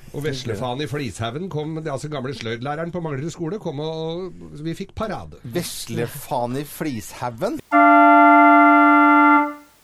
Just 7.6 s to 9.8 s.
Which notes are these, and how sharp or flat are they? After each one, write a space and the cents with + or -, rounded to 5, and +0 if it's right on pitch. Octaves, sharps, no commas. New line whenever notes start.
D4 +0 F5 -20